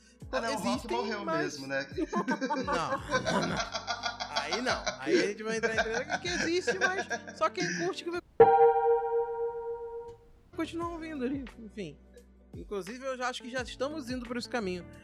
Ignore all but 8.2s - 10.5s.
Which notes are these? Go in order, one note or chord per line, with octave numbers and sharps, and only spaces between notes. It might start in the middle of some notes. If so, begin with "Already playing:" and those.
A#4 G5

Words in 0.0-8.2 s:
Ah, não, existem, o rock morreu mas... mesmo, né? não. não. Aí não. Aí a gente vai entrar em treta que existe, mas só quem curte que vai